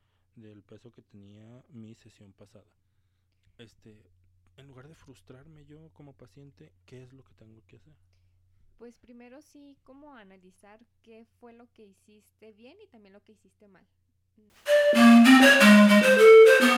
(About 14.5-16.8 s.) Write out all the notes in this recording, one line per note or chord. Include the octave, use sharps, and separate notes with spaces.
D5
A#3
C4
C#5
G#3
G#3
C5
A4
C5
B3